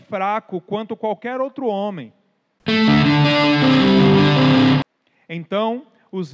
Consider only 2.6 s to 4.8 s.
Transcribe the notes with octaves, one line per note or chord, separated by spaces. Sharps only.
A3
D3
D3
D4
D3
C4
G3
D3
D3
C4
D3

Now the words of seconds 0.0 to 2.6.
fraco quanto qualquer outro homem.